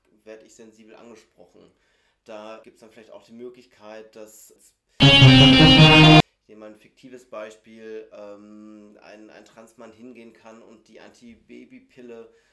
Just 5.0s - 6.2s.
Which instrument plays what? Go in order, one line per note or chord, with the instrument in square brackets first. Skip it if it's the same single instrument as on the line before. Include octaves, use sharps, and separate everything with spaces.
[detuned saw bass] C#3 [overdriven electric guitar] C#4
[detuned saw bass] C3
[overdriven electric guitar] C4
[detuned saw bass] C#3
[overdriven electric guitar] C4
[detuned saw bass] D#3
[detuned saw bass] D#3 [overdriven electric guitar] D#4
[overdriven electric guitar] F4